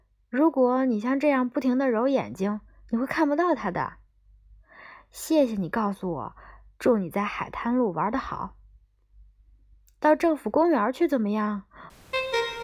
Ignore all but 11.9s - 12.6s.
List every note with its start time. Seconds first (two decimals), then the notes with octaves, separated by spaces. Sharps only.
12.13 C5
12.33 A#4